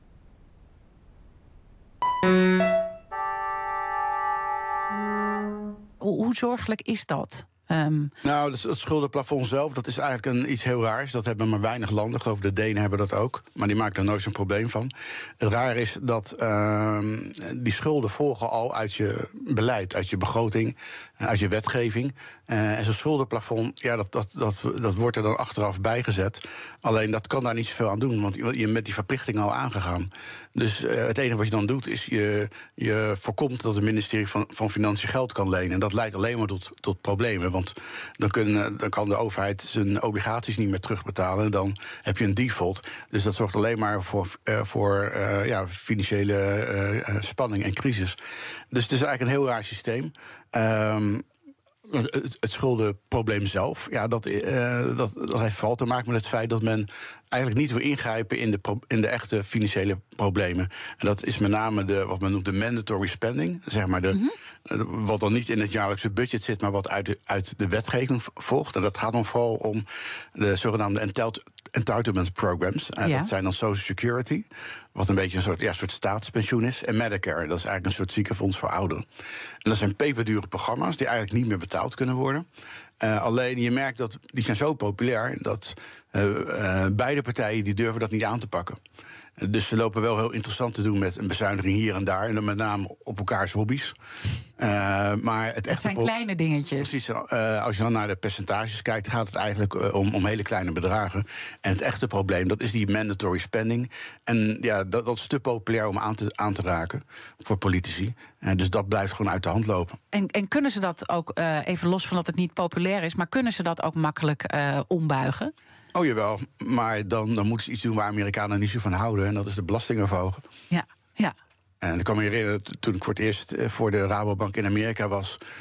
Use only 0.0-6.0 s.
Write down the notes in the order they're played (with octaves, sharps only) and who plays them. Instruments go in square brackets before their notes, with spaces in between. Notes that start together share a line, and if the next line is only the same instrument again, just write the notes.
[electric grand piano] B5
F#3
E5
[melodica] G4 A4 D5
[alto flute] G#5
G#3